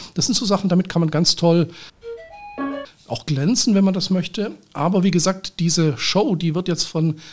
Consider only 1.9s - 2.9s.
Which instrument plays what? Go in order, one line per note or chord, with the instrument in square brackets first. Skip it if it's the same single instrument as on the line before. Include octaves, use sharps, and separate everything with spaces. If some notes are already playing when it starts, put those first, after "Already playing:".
[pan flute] A#4
E5
G#5
[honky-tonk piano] C#4 C#5
[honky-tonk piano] C#5 [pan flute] D5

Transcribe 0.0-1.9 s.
Das sind so Sachen, damit kann man ganz toll